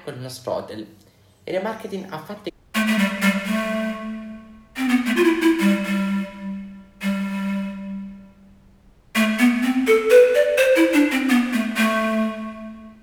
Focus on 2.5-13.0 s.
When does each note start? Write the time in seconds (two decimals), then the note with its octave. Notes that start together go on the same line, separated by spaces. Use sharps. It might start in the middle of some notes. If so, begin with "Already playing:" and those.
2.75 A3
2.87 A3
2.99 G3
3.22 G3
3.46 A3
4.77 C4
4.89 B3
5.06 A3
5.17 F4
5.24 E4
5.42 E4
5.60 G3
5.86 G3
7.02 G3
9.15 A3
9.39 B3
9.63 C4
9.87 A4
10.10 B4
10.35 D5
10.58 C5
10.76 E4
10.93 D4
11.12 C4
11.29 B3
11.53 A3
11.77 A3